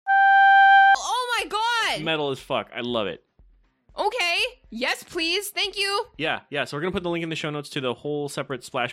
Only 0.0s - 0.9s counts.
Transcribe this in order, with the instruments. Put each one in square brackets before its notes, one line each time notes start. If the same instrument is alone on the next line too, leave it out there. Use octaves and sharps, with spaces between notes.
[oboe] G5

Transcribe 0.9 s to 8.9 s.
metal! Oh metal as fuck. I love it. Okay. Yes, please. Thank you. Yeah, yeah. So we're gonna put the link in the show notes to the whole separate splash